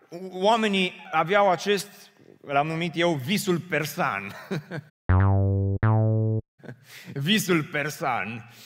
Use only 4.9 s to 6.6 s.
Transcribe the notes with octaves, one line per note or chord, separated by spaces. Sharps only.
F#2
G2
A2